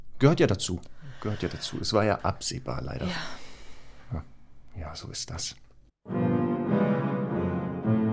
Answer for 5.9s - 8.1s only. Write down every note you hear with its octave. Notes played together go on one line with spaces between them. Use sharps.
G1 G2 A#2 F3
B1 C#3 E3 G3 G#3
F#1 F2 G#3
F2 A2